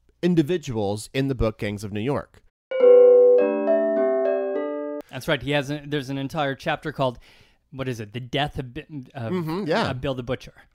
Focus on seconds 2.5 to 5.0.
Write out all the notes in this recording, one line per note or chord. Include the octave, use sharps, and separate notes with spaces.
C5
C4 G4 B4
A3 D4 G4 D5
E5
C4 G4 E5
D5
D4 A4